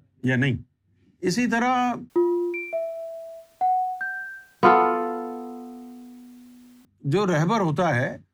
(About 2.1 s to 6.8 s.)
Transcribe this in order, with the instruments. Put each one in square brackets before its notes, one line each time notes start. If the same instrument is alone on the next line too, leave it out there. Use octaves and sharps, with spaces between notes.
[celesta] F4
D7
E5
F#5
G6
[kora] B3 F4 A4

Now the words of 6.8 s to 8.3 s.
جو رہبر ہوتا ہے،